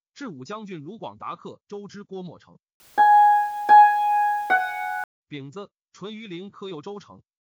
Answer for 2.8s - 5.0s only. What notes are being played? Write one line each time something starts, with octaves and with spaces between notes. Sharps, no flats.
G#5
G#5
F#5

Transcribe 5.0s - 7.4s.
丙子，淳于陵克右周城。